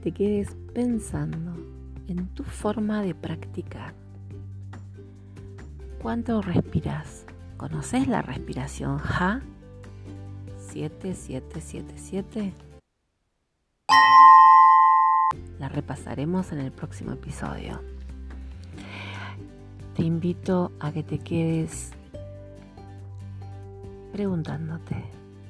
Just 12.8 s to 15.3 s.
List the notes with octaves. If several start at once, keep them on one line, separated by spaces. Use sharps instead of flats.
G#5 A5 C6 A#6 B6